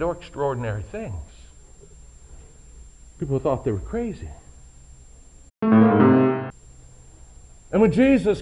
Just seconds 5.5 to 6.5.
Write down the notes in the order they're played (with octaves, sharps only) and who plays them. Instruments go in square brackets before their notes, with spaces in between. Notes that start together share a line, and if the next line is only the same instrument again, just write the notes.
[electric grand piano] A3
A2
A#3
G#2
C3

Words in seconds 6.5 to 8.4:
And when Jesus